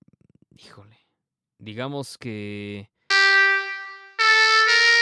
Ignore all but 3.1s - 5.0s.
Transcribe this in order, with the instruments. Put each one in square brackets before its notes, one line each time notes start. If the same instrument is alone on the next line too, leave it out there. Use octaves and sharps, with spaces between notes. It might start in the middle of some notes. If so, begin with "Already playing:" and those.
Already playing: [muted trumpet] G4
A4
A#4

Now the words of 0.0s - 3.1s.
híjole, digamos que